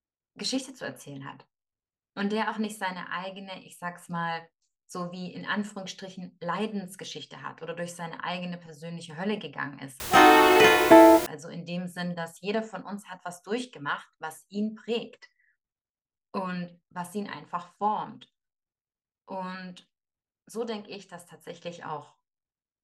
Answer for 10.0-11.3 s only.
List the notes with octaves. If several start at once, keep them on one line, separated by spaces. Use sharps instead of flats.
C4 D#4 F4 F#4 A4
F4 B4
E4 A4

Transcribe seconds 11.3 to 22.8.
Also in dem Sinn, dass jeder von uns hat was durchgemacht, was ihn prägt und was ihn einfach formt. Und so denke ich, dass tatsächlich auch,